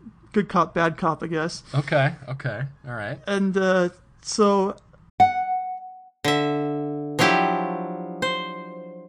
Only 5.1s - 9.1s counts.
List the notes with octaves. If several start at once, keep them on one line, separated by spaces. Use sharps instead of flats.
F#5
D3 E5
F3 F#3 D4 E4 G4
C5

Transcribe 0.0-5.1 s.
good cop bad cop, I guess. Okay. Okay. All right. And uh, so